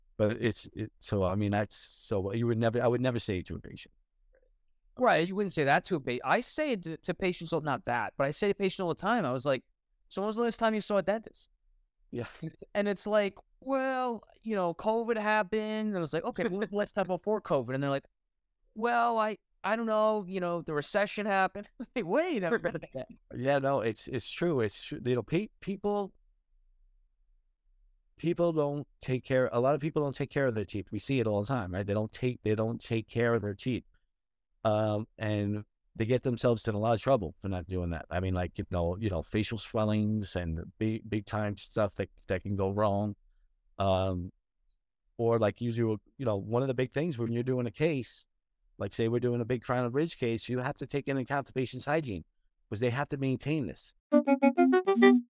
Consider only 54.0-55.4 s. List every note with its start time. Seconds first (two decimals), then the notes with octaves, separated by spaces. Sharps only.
54.13 B3 D4
54.28 C4 C#4
54.43 B3 C#4
54.58 C4 F4
54.73 F#4
54.88 G4
54.95 A#3
55.02 B3 G4